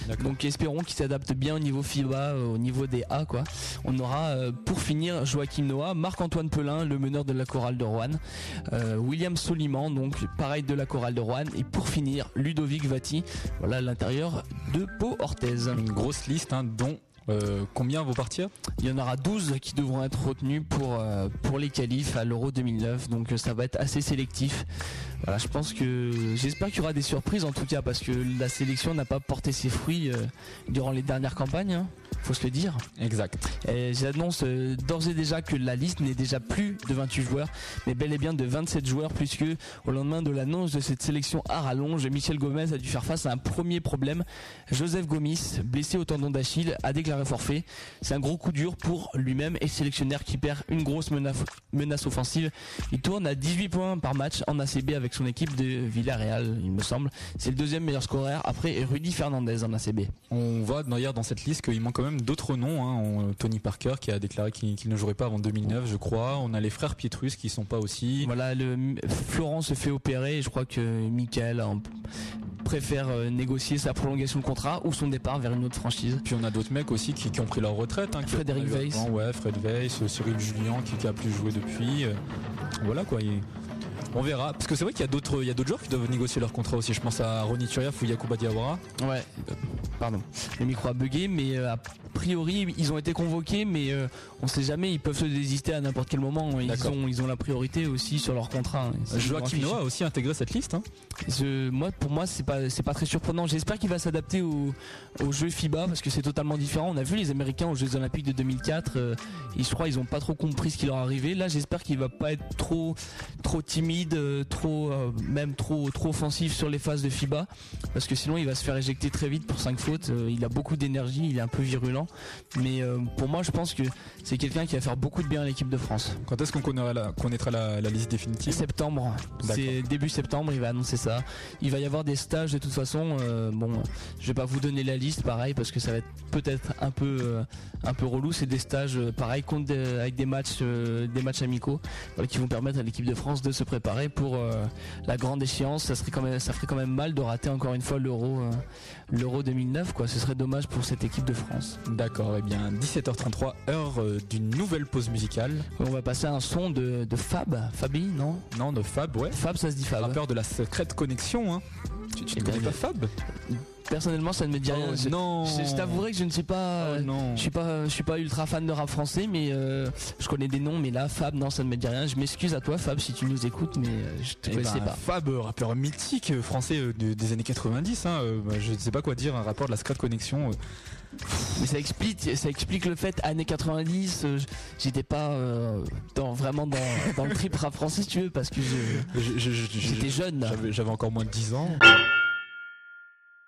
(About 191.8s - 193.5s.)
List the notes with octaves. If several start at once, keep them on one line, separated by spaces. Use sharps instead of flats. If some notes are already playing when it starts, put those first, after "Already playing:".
F6 A6 C#7 E7 F7 G7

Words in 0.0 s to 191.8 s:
Donc espérons qu'il s'adapte bien au niveau FIBA, euh, au niveau des A quoi. On aura euh, pour finir Joachim Noah, Marc-Antoine Pelin, le meneur de la chorale de Rouen, euh, William Soliman, donc pareil de la chorale de Rouen, et pour finir Ludovic Vati, voilà l'intérieur de Pau Orthez. Une grosse liste, hein, dont euh, combien vont partir? Il y en aura 12 qui devront être retenus pour, euh, pour les qualifs à l'Euro 2009, donc euh, ça va être assez sélectif. Voilà, je pense que j'espère qu'il y aura des surprises en tout cas parce que la sélection n'a pas porté ses fruits durant les dernières campagnes, hein, faut se le dire. Exact. Et J'annonce euh, d'ores et déjà que la liste n'est déjà plus de 28 joueurs, mais bel et bien de 27 joueurs, puisque au lendemain de l'annonce de cette sélection à rallonge, Michel Gomez a dû faire face à un premier problème. Joseph Gomis, blessé au tendon d'Achille, a déclaré forfait. C'est un gros coup dur pour lui-même et le sélectionnaire qui perd une grosse menace, menace offensive. Il tourne à 18 points par match en ACB avec son équipe de Villarreal, il me semble. C'est le deuxième meilleur scoreur après Rudy Fernandez en ACB. On voit d'ailleurs dans cette liste qu'il manque quand même d'autres noms. Hein. On- Tony Parker qui a déclaré qu'il ne jouerait pas avant 2009, je crois. On a les frères Pietrus qui sont pas aussi. Voilà, le, Florent se fait opérer et je crois que Michael hein, préfère euh, négocier sa prolongation de contrat ou son départ vers une autre franchise. Puis on a d'autres mecs aussi qui, qui ont pris leur retraite. Hein, Frédéric Weiss. Ouais, Fred Weiss, euh, Cyril Julien qui, qui a plus joué depuis. euh, Voilà quoi. il- On verra. Parce que c'est vrai qu'il y a d'autres, il y a d'autres joueurs qui doivent négocier leur contrat aussi. Je pense à Ronny Turiaf ou Yacouba Diawara. Ouais, pardon, le micro a bugué, mais euh, a priori ils ont été convoqués, mais euh, on sait jamais, ils peuvent se désister à n'importe quel moment. Ils ont, ils ont la priorité aussi sur leur contrat. Joachim. Noah a aussi intégré cette liste. Hein. Je- moi, pour moi, c'est pas, c'est pas très surprenant. J'espère qu'il va s'adapter au, au jeu FIBA parce que c'est totalement différent. On a vu les Américains aux Jeux Olympiques de 2004. euh, et je crois ils ont pas trop compris ce qui leur arrivait. Là, j'espère qu'il va pas être trop, trop timide, euh, trop, euh, même trop, trop offensif sur les phases de FIBA parce que sinon il va se faire éjecter très vite pour 5 fautes. Euh, il a beaucoup d'énergie, il est un peu virulent. Mais pour moi, je pense que c'est quelqu'un qui va faire beaucoup de bien à l'équipe de France. Quand est-ce qu'on connaîtra la, connaîtra la, la liste définitive? Septembre, c'est début septembre, il va annoncer ça. Il va y avoir des stages de toute façon. euh, bon, je vais pas vous donner la liste, pareil, parce que ça va être peut-être un peu euh, un peu relou. C'est des stages, pareil, contre des- avec des matchs euh, des matchs amicaux, voilà, qui vont permettre à l'équipe de France de se préparer pour euh, la grande échéance. Ça serait quand même, ça ferait quand même mal de rater encore une fois l'Euro euh, l'Euro 2009, quoi. Ce serait dommage pour cette équipe de France. D'accord, et bien 17h33, heure euh, d'une nouvelle pause musicale. On va passer à un son de, de Fab, Fabi, non? Non, de Fab, ouais. Fab, ça se dit Fab. Rappeur de la secrète connexion, hein. Tu, tu Eh ne connais pas Fab? Personnellement, ça ne me dit rien. Oh, Je- non. Je, t'avouerai que je ne suis pas, Oh, non. je suis pas, je suis pas ultra fan de rap français, mais euh, je connais des noms. Mais là, Fab, non, ça ne me dit rien. Je m'excuse à toi, Fab, si tu nous écoutes, mais euh, je te Eh connaissais ben, pas. Fab, euh, rappeur mythique français de- des années 90. Hein, je ne sais pas quoi dire, un rappeur de la Scrat Connexion. Mais ça explique, ça explique le fait, années 90, euh, j'étais pas euh, dans, vraiment dans, dans le trip rap français, si tu veux, parce que je- je- je- je- j'étais jeune. J'avais encore moins de 10 ans.